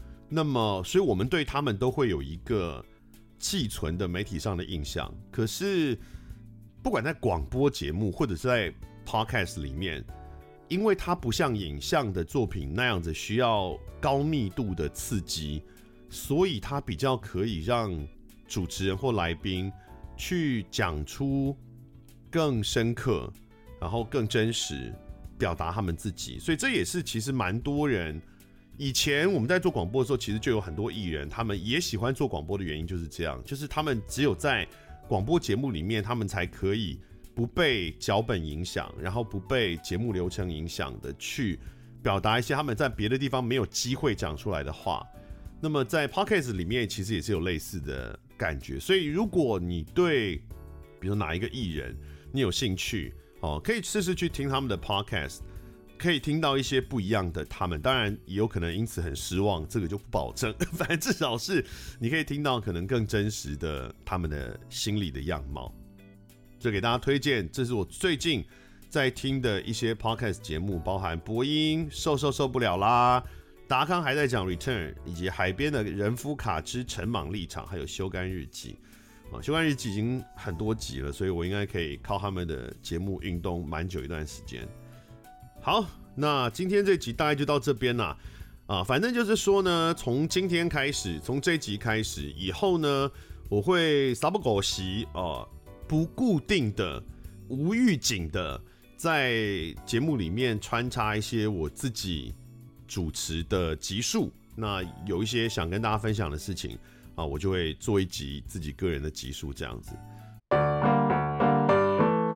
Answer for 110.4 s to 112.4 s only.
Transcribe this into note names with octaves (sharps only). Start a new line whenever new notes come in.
D2 D5
D3 G3 A#3
D2
D3 G3 A#3
G2 D5
E3 A3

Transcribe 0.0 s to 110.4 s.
那么，所以我们对他们都会有一个寄存的媒体上的印象。可是，不管在广播节目或者是在 podcast 里面，因为它不像影像的作品那样子需要高密度的刺激，所以它比较可以让主持人或来宾。去讲出更深刻，然后更真实表达他们自己，所以这也是其实蛮多人以前我们在做广播的时候，其实就有很多艺人，他们也喜欢做广播的原因就是这样，就是他们只有在广播节目里面，他们才可以不被脚本影响，然后不被节目流程影响的去表达一些他们在别的地方没有机会讲出来的话。那么在 Podcast 里面，其实也是有类似的感觉。所以如果你对，比如哪一个艺人，你有兴趣哦，可以试试去听他们的 Podcast，可以听到一些不一样的他们。当然也有可能因此很失望，这个就不保证。反正至少是你可以听到可能更真实的他们的心理的样貌。就给大家推荐，这是我最近 在听的一些 Podcast 节目，包含播音瘦瘦受不了啦。达康还在讲 Return，以及海边的人夫卡之陈茻立场，还有修干日记 啊，修干日记已经很多集了，所以我应该可以靠他们的节目运动蛮久一段时间。好，那今天这集大概就到这边啦。啊，反正就是说呢，从今天开始，从这集开始以后呢，我会撒不狗席啊，不固定的、无预警的，在节目里面穿插一些我自己。主持的集数，那有一些想跟大家分享的事情啊，我就会做一集自己个人的集数这样子。